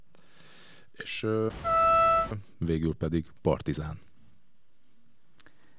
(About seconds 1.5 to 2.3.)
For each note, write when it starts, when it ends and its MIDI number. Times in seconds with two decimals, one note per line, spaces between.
1.66 2.23 76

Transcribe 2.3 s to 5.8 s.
végül pedig Partizán.